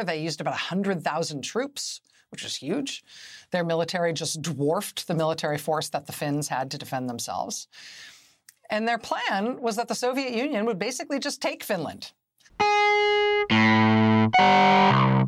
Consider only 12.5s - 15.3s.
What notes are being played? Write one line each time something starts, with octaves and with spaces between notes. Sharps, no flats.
G#4
A2
G3 F#5
C2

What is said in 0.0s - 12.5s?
They used about 100,000 troops, which is huge. Their military just dwarfed the military force that the Finns had to defend themselves. And their plan was that the Soviet Union would basically just take Finland